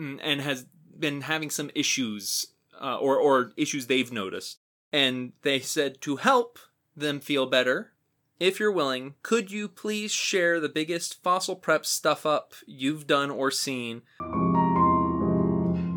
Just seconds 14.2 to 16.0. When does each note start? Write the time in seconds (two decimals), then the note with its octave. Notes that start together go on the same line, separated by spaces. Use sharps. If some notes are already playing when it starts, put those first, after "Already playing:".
Already playing: E2 D6
14.33 C3 F3 G#3 C4 C#6
14.55 A#5
14.76 E2 C6
15.19 C3 F3 G#3 C4
15.62 F2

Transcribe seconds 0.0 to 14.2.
Mm, and has been having some issues uh, or or issues they've noticed. And they said to help them feel better, if you're willing, could you please share the biggest fossil prep stuff up you've done or seen,